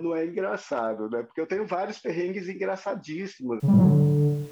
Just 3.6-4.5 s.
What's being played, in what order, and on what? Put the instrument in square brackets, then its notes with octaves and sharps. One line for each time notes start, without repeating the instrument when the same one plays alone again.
[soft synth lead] C#3
G3
A2
F#3
D3